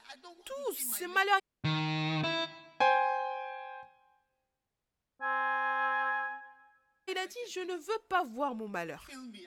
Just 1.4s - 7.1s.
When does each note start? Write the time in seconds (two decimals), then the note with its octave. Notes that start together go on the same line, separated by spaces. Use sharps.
1.64 D#3
2.24 E4
2.80 C5 G5 G#5
5.22 C4 G#5